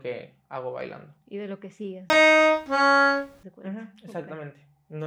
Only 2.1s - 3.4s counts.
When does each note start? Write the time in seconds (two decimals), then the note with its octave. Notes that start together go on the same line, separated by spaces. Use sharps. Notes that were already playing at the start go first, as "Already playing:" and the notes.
Already playing: D#4
2.69 C#4